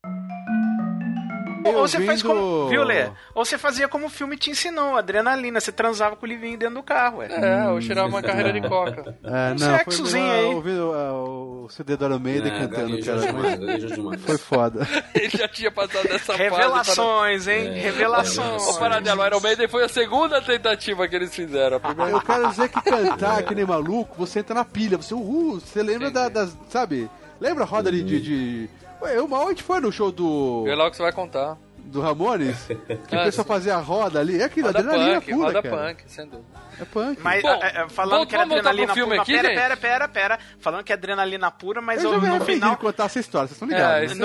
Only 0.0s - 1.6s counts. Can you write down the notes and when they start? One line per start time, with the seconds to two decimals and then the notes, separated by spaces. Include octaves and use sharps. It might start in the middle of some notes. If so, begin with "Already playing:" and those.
0.04 F#3
0.30 F5
0.47 A3
0.63 F#5
0.79 F3
1.01 A#3
1.16 G5
1.30 G3
1.47 E4